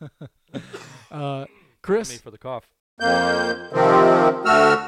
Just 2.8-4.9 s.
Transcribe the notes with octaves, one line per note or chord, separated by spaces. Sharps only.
F2 A#3 G6
C3 D#3 F3 C4
D2 A3 F#4 E6 F6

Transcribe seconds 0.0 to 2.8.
Uh, me Chris, for the cough.